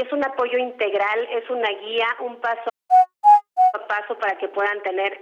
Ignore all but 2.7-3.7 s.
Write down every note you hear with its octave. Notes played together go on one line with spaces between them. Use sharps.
F#5
G#5
F#5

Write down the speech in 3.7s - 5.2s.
a paso para que puedan tener